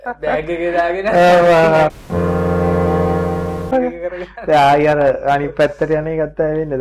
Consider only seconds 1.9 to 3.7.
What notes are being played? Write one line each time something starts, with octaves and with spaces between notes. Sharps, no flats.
F2 D#3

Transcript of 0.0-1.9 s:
බෑග් එකේ දාගෙන ඔව්, ඔව්.